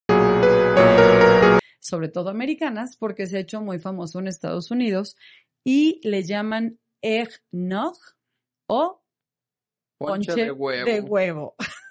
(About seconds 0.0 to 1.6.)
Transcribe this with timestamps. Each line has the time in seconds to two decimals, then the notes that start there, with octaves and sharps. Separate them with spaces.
0.09 B1 A#2 F#3 G#4
0.43 B4
0.76 B1 A#2 F#3 C#5
0.98 A#4
1.21 A#4
1.42 A#2 F#3 G#4